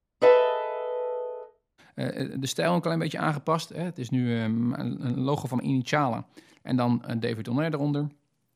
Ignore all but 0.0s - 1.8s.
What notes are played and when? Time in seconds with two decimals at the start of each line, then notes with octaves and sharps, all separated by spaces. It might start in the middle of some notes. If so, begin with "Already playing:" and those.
0.22 G#4 A4 B4 D#5 E5 A5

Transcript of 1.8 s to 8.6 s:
de stijl een klein beetje aangepast. Hè. Het is nu um, een logo van Initiala en dan David Onair eronder.